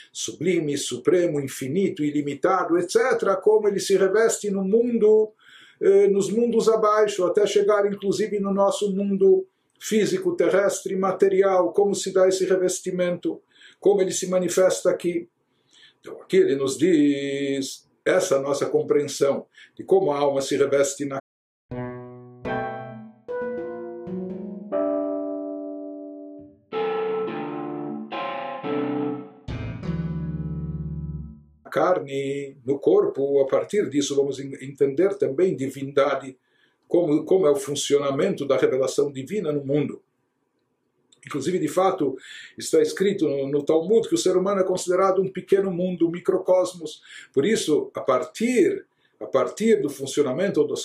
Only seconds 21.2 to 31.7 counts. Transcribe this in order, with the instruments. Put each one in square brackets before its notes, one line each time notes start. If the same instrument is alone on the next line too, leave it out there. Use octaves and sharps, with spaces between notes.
[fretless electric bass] B2
[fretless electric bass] B2 [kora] A3 G5
[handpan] B4
A#3
F4
F#3
G#3
[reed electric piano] D4 G4 D5 E5
[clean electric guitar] B1 A4 A#4 C5 G#5
D3 A3 F4
C5 C#5 F5 G#5 C6
C3 G3 B3 C#4 D4 A4
[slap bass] A1 E2 G#2 C3
D2 E3 F#3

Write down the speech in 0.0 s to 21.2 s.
sublime, supremo, infinito, ilimitado, etc., como ele se reveste no mundo, eh, nos mundos abaixo, até chegar inclusive no nosso mundo físico, terrestre, material, como se dá esse revestimento, como ele se manifesta aqui. Então, aqui ele nos diz essa nossa compreensão de como a alma se reveste na